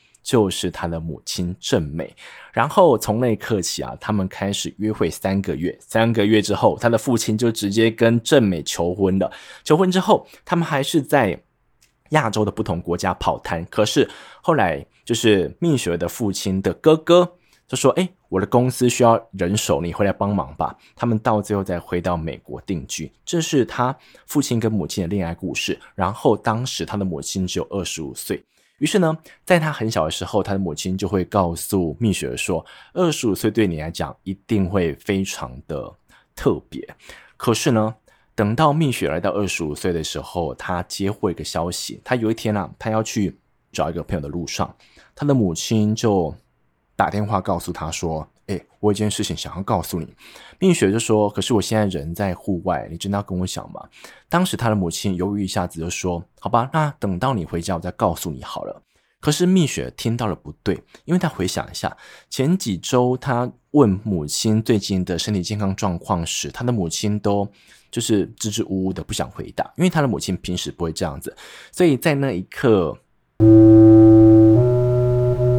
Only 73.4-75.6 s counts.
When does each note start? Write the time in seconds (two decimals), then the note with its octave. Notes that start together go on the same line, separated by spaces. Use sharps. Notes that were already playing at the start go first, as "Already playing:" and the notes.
Already playing: A2
74.55 B2
75.35 B2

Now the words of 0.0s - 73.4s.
就是他的母亲正美。然后从那一刻起啊，他们开始约会三个月。三个月之后，他的父亲就直接跟正美求婚了。求婚之后，他们还是在。亚洲的不同国家跑摊，可是后来就是蜜雪儿的父亲的哥哥就说：“哎，我的公司需要人手，你回来帮忙吧。他们到最后再回到美国定居。这是他父亲跟母亲的恋爱故事。然后当时他的母亲只有二十五岁，于是呢，在他很小的时候，他的母亲就会告诉蜜雪儿说：“二十五岁对你来讲一定会非常的特别。”可是呢，等到蜜雪儿来到二十五岁的时候，他接获一个消息，他有一天啊，他要去找一个朋友的路上，他的母亲就。打电话告诉他说：“哎，我有件事情想要告诉你。”蜜雪就说：“可是我现在人在户外，你真的要跟我讲吗？”当时他的母亲犹豫一下子就说：“好吧，那等到你回家，我再告诉你好了。”可是蜜雪听到了不对，因为他回想一下前几周他问母亲最近的身体健康状况时，他的母亲都就是支支吾吾的不想回答，因为他的母亲平时不会这样子，所以在那一刻。